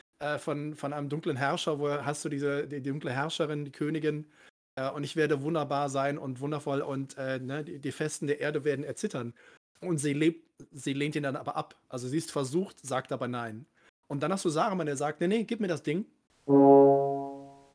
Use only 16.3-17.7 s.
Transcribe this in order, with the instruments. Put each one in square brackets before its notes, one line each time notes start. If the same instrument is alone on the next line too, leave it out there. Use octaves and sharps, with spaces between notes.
[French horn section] C#3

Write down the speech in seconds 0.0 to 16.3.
äh, von, von einem dunklen Herrscher, wo hast du diese die, dunkle Herrscherin, die Königin, äh, und ich werde wunderbar sein und wundervoll und äh, ne, die, die Festen der Erde werden erzittern. Und sie, lebt, sie lehnt ihn dann aber ab. Also sie ist versucht, sagt aber nein. Und dann hast du Saruman, der sagt, nee, nee, gib mir das Ding